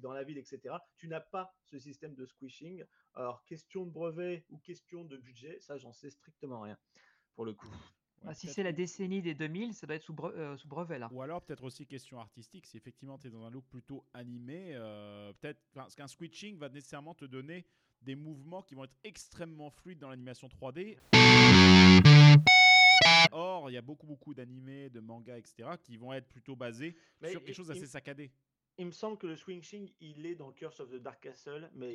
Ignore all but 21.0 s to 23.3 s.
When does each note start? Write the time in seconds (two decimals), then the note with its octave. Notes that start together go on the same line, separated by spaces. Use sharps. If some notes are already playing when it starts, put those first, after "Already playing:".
21.14 B2 A4
21.50 F#2 F#3
22.05 D3
22.47 F#5
23.02 E5 G#5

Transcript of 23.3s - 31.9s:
Or, il y a beaucoup beaucoup d'animés, de mangas, etc. qui vont être plutôt basés Mais sur quelque chose d'assez saccadé. Il me semble que le switching, il est dans Curse of the Dark Castle, mais